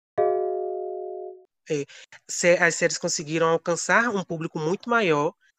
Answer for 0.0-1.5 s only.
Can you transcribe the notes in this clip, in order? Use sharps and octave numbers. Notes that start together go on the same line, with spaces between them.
F#4 G#4 D#5 F5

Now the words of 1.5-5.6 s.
é, as séries conseguiram alcançar um público muito maior